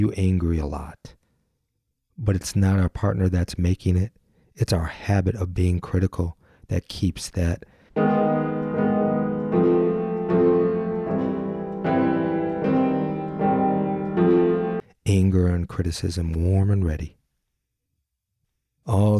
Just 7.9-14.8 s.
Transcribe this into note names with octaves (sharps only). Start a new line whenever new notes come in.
D#3 G#3 B3
D#3 G#3 B3
F3 A3 C4
F3 A3 C4
E3 G3 C4 E4
E3 G3 C4 E4
D#3 G3 C4
D#3 G3 C4
F3 A3 C4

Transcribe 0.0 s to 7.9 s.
you angry a lot but it's not our partner that's making it. It's our habit of being critical that keeps that